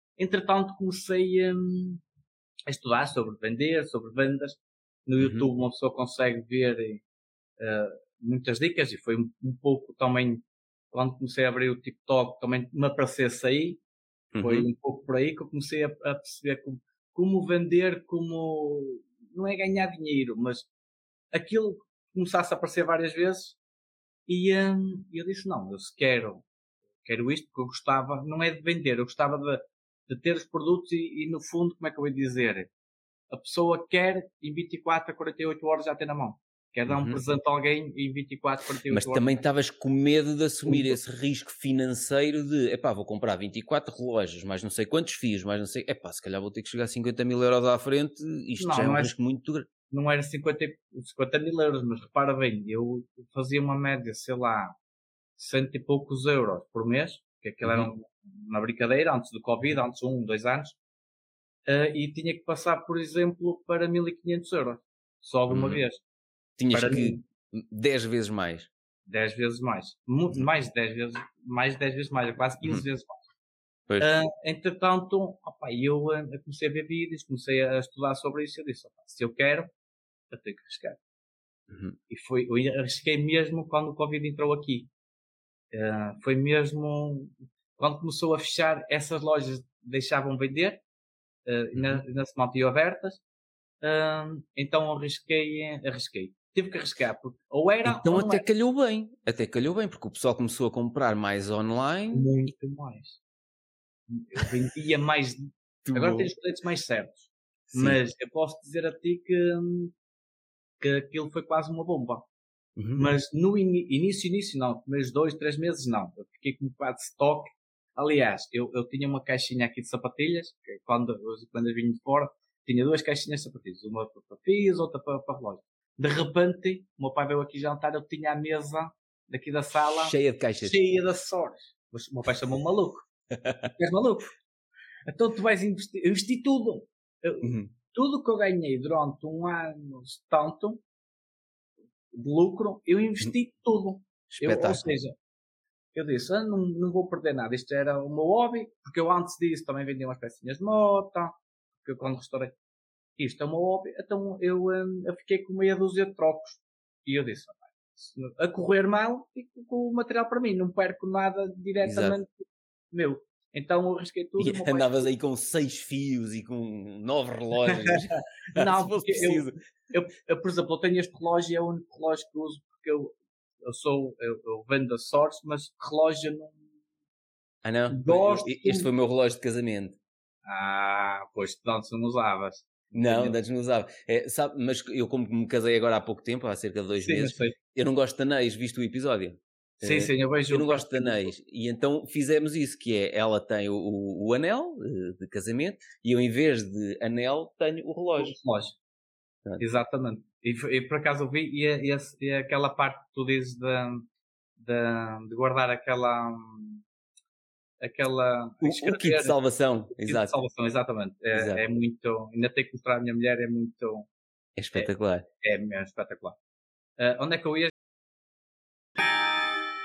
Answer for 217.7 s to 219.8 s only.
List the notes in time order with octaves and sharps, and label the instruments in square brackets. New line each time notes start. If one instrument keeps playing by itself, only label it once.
[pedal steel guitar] D#4 G4 G#5 [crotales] E6 A#6 D7 [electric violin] A6